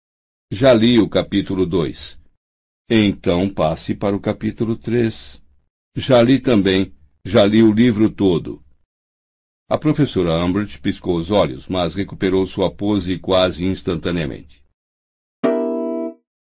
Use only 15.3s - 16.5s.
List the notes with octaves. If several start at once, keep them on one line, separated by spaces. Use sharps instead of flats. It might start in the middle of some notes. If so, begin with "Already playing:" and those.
B3 D4 E4 G4 A#4 E5